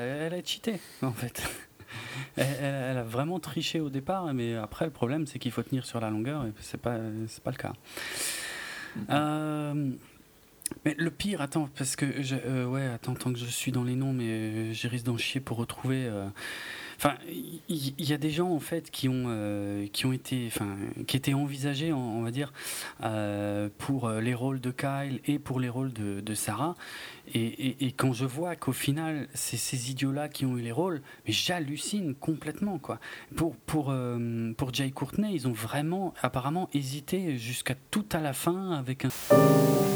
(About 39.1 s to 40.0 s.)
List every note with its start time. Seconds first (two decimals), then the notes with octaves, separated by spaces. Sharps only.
39.30 C3 D#3 G#3 C#4 D5 D6
39.72 D3 G3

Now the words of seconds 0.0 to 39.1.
Elle, a cheaté en fait. elle, a vraiment triché au départ, mais après le problème c'est qu'il faut tenir sur la longueur et c'est pas c'est pas le cas. Euh, mais le pire, attends, parce que je, euh, ouais, attends, tant que je suis dans les noms, mais euh, j'ai risque d'en chier pour retrouver. euh, Enfin, il y, a des gens en fait qui ont euh, qui ont été, enfin, qui étaient envisagés, on, va dire, euh, pour euh, les rôles de Kyle et pour les rôles de, Sarah. Et, quand je vois qu'au final, c'est ces idiots-là qui ont eu les rôles, mais j'hallucine complètement, quoi. Pour pour pour Jay Courtney, ils ont vraiment, apparemment, hésité jusqu'à tout à la fin avec un